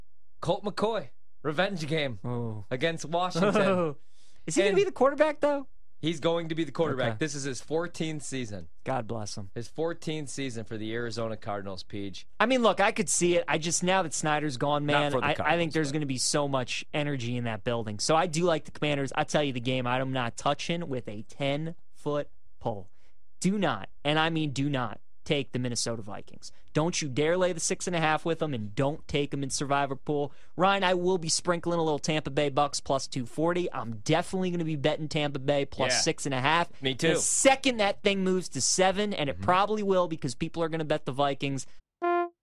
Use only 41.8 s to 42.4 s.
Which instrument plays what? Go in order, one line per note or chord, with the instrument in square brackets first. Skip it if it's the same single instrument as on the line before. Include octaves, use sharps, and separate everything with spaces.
[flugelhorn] F4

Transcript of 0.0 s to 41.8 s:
Colt McCoy, revenge game Oh. against Washington. Is he going to be the quarterback, though? He's going to be the quarterback. Okay. This is his 14th season. God bless him. His 14th season for the Arizona Cardinals, Peach. I mean, look, I could see it. I just now that Snyder's gone, man, I, I think there's going to be so much energy in that building. So I do like the Commanders. I tell you, the game I'm not touching with a 10 foot pole. Do not, and I mean do not, take the Minnesota Vikings. Don't you dare lay the six and a half with them, and don't take them in Survivor Pool. Ryan, I will be sprinkling a little Tampa Bay Bucks plus 240. I'm definitely going to be betting Tampa Bay plus Yeah. six and a half. Me too. The second that thing moves to seven, and it mm-hmm. probably will because people are going to bet the Vikings,